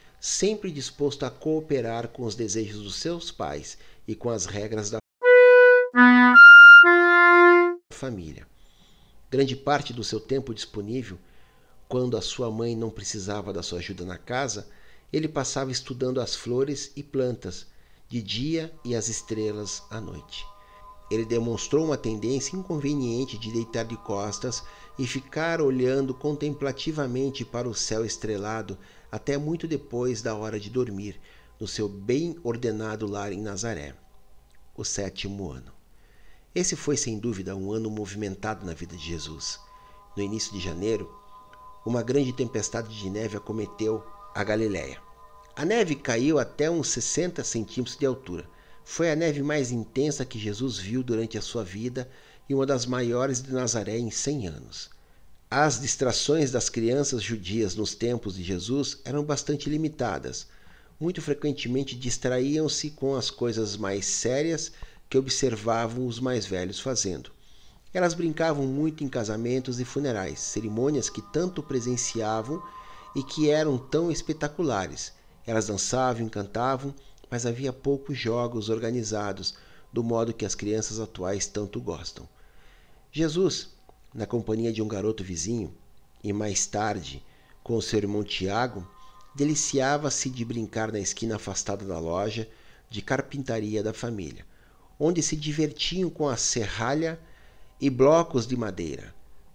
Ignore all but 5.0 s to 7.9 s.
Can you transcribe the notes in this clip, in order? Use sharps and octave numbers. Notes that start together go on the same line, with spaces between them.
B4
B3
F6
F4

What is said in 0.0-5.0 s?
sempre disposto a cooperar com os desejos dos seus pais e com as regras da